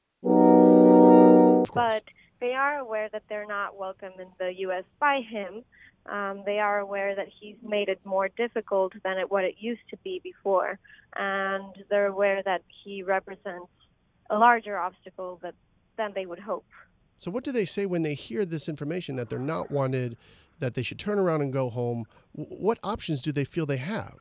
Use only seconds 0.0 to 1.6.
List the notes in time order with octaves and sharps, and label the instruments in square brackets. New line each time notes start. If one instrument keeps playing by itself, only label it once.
[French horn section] F#3 B3 D#4 G4 A#4